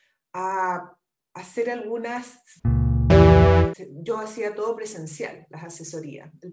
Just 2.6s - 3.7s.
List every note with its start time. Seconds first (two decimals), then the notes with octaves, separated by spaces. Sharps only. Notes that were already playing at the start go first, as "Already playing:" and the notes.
2.65 C#2 A#2
3.10 F2 E3 G4 D5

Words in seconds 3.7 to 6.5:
yo hacía todo presencial, las asesorías.